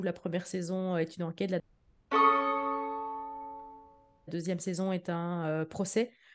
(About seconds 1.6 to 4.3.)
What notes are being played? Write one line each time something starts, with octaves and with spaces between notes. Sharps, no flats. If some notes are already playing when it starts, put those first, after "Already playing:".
C#4 A4 C#6 D#6